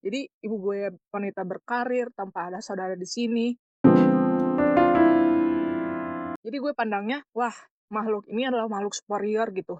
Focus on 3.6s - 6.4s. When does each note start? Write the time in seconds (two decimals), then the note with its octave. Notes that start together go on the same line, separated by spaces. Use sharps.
3.84 D3 F3 G#3 B3 C4
4.58 D4
4.77 F4
4.95 E4